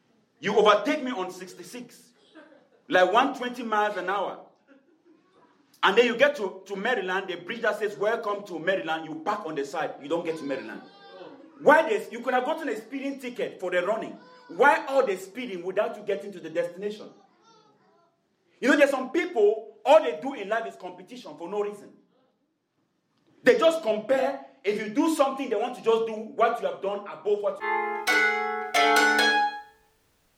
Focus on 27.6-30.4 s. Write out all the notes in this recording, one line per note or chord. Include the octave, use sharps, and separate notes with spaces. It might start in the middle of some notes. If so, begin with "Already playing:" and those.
Already playing: A3 F4 G#4 A5
A3 D4 F#5
G#4
A3 D4 G#4 F5
F#5
G#5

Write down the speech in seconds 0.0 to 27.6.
You overtake me on 66, like 120 miles an hour. And then you get to, to Maryland, the bridge that says, Welcome to Maryland, you park on the side, you don't get to Maryland. Why this? You could have gotten a speeding ticket for the running. Why all the speeding without you getting to the destination? You know, there's some people, all they do in life is competition for no reason. They just compare. If you do something, they want to just do what you have done above what